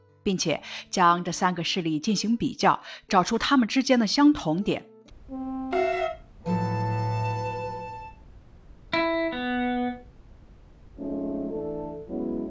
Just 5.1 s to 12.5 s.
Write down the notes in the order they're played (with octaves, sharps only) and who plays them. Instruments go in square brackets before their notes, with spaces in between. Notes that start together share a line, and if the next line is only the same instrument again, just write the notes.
[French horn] C4
[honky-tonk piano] F#4 F5 [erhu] E5
[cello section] A2 [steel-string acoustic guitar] F3 F#3 A4 [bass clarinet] B4 [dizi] A5
[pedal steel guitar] E4
B3
[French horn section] F3 G#3 A3 C4 C#4 D#4
E3 A3 D4 A4
F#3 G#3 B3 C#4 E4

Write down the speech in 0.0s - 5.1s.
并且将这三个事例进行比较，找出它们之间的相同点，